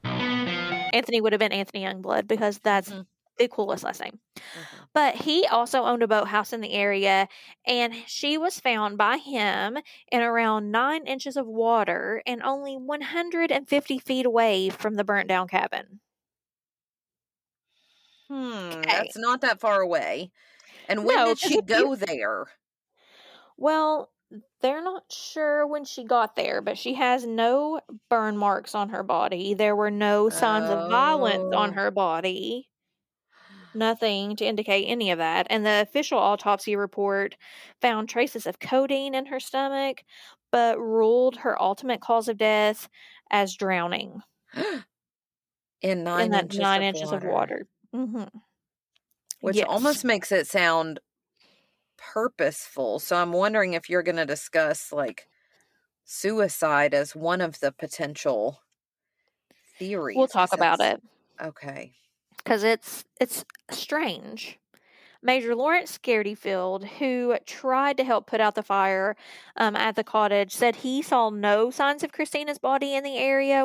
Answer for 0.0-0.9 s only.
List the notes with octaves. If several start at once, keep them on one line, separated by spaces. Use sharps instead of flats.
B1
B3
F3
F#5